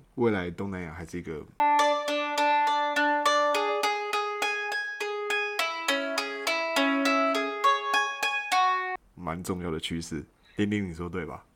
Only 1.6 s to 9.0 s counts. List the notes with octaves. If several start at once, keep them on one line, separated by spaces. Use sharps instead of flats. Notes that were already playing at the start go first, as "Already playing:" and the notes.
Already playing: D4
D5
D4
D4
D5
D4
D5
G#4
G#4
G#4
G#5
G#5
G#4
G#5
E4
C#4
G#4
E4
C#4
E4
G#4
C#5
G#5
G#5
F#4